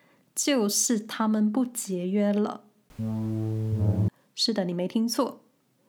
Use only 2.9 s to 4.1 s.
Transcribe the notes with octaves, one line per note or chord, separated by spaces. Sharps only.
A2
G#2
F#2